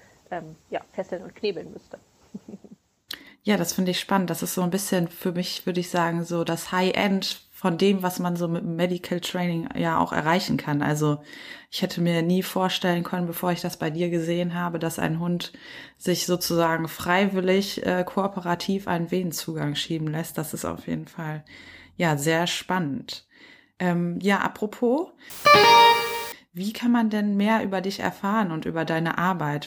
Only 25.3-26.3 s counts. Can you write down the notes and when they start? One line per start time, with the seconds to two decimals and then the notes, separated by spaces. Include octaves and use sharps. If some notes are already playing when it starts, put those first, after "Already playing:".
25.46 D5
25.55 G#4
25.64 A#4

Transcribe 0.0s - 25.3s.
ähm, ja, fesseln und knebeln müsste. Ja, das finde ich spannend. Das ist so ein bisschen für mich, würde ich sagen, so das High-End von dem, was man so mit Medical Training ja auch erreichen kann. Also ich hätte mir nie vorstellen können, bevor ich das bei dir gesehen habe, dass ein Hund sich sozusagen freiwillig äh, kooperativ einen Venenzugang schieben lässt. Das ist auf jeden Fall ja sehr spannend. Ähm, ja, apropos,